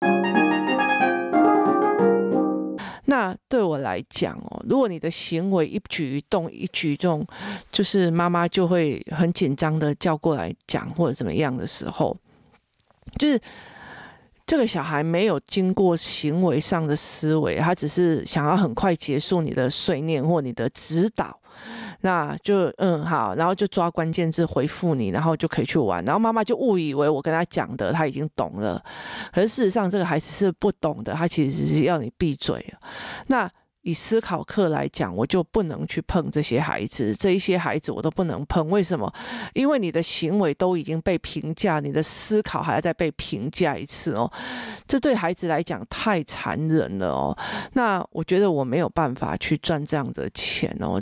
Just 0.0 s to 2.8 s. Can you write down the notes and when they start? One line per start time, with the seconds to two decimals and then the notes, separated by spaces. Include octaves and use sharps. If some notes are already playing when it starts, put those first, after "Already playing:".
0.02 G3 C#4 F4 G#5
0.24 A#5
0.34 A#3 D#4 G4 G#5
0.51 A#5
0.67 C4 G4 A#5
0.79 G#5
0.89 G#5
1.00 G#3 C4 F4 G5
1.33 A#3 D#4 G4 F5
1.44 G#4
1.55 G4
1.65 G#3 C#4 F4 G4
1.82 G#4
1.99 G3 C#4 F4 A#4
2.31 C4 D#4 G4